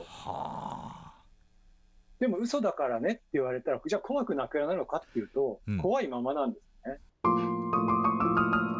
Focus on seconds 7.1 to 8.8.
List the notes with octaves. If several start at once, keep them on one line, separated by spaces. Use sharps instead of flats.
A2 F3 A#3 C6 D6
A2 F3 A#3 C#6 D#6
C6 D6
C#6 D#6
A2 F3 A#3 D6 E6
D#6 F6
D#6 F6